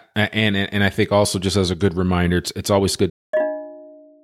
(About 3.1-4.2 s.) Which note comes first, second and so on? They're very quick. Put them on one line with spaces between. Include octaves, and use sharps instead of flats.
D#5 F4 D4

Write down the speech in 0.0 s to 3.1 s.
And, and, and I think also just as a good reminder, it's, it's always good